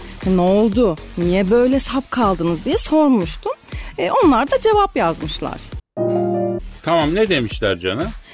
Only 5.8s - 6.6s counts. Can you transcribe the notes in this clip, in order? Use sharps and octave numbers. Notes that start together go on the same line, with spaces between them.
A#2 G3 D#5
F5
D5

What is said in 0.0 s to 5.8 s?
E, ne oldu? Niye böyle sap kaldınız diye sormuştum. E, onlar da cevap yazmışlar.